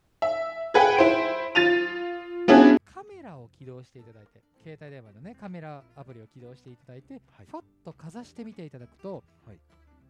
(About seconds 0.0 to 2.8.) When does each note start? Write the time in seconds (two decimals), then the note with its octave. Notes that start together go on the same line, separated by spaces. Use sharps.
0.22 E5
0.74 G#4 B4 F#5 G5
0.97 E4 C5 D7
1.55 F4 A6 D#7 F7
2.48 B3 C#4 D4 E4 F#4 G#4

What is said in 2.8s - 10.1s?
カメラを起動していただいて携帯電話のねカメラアプリを起動していただいて、はい。ファッとかざしてみていただくと、はい。